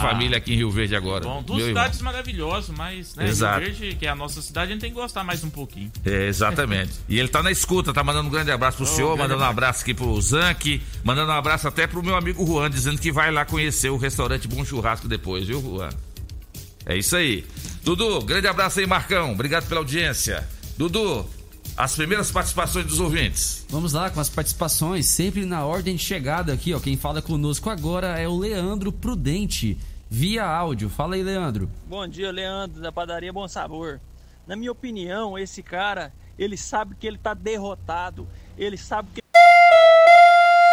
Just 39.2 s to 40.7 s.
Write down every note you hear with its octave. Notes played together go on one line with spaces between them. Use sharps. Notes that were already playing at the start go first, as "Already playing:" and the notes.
F5
E5
F5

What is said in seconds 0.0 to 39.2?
família aqui em Rio Verde agora. Bom, duas cidades maravilhosas, mas né, Exato. Rio Verde, que é a nossa cidade, a gente tem que gostar mais um pouquinho. É, exatamente. e ele tá na escuta, tá mandando um grande abraço pro Oh, senhor, mandando um abraço. aqui pro Zanck, mandando um abraço até pro meu amigo Juan, dizendo que vai lá conhecer o restaurante Bom Churrasco depois, viu, Juan? É isso aí. Dudu, grande abraço aí, Marcão. Obrigado pela audiência. Dudu, as primeiras participações dos ouvintes. Vamos lá com as participações, sempre na ordem de chegada aqui, ó. Quem fala conosco agora é o Leandro Prudente, via áudio. Fala aí, Leandro. Bom dia, Leandro, da padaria Bom Sabor. Na minha opinião, esse cara, ele sabe que ele tá derrotado, ele sabe o que